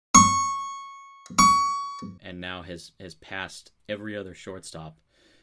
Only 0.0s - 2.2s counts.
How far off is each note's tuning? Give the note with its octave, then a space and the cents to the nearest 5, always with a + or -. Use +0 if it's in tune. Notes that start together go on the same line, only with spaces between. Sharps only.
C#6 -10
C#6 +25